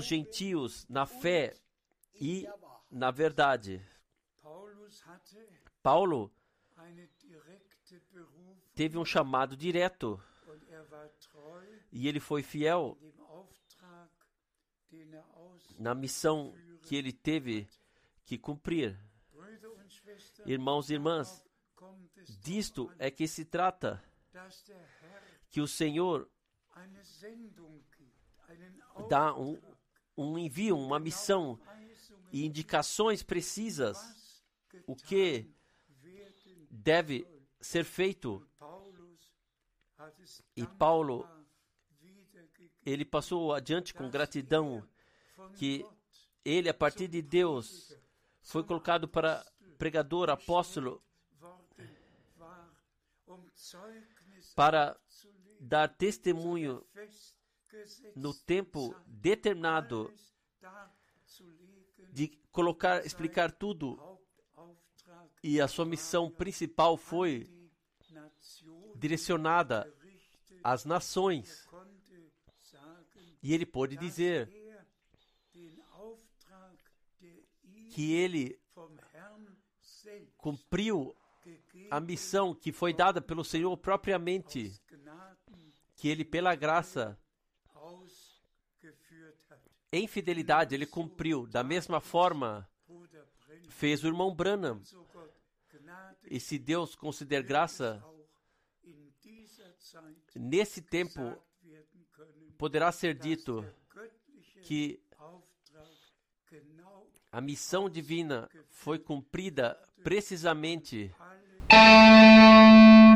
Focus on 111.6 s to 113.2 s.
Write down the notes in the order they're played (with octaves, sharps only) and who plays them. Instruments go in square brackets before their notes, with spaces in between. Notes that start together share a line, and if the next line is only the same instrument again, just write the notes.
[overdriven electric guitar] A3 A5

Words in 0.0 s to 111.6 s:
gentios na fé e na verdade. Paulo teve um chamado direto. Er e ele foi fiel er na missão que ele teve que cumprir. Irmãos e irmãs, Disto é que se trata que o Senhor dá um, um envio, uma missão e indicações precisas. o que deve ser feito. E Paulo, Ele passou adiante com gratidão que ele, a partir de Deus, foi colocado para pregador, apóstolo, para dar testemunho no tempo determinado de colocar, explicar tudo. E a sua missão principal foi direcionada às nações. E ele pôde dizer er que ele cumpriu a missão que foi dada pelo Senhor propriamente, que ele, pela graça, em fidelidade, ele cumpriu. Da mesma forma, fez o irmão Branham. E se Deus consider graça, nesse tempo poderá ser dito que a missão divina foi cumprida precisamente